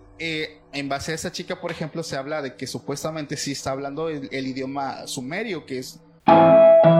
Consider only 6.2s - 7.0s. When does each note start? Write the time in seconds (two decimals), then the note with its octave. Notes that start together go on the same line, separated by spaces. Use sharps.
6.28 G#2 E3 A3 C4 E5 G#5
6.84 E3 E5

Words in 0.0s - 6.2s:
eh, en base a esa chica, por ejemplo, se habla de que supuestamente sí está hablando el, el idioma sumerio, que es